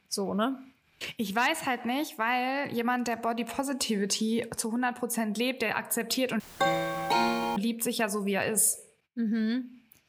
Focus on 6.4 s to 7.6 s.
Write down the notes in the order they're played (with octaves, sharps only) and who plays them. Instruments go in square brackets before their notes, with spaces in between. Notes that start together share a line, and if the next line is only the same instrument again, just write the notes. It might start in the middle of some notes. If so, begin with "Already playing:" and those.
[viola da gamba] E3 [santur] C#5 [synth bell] G5 G6
[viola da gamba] A#3 F4 [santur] A#4 [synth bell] G#5 A#5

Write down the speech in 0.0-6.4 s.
So, ne? Ich weiß halt nicht, weil jemand, der Body Positivity zu 100% lebt, der akzeptiert und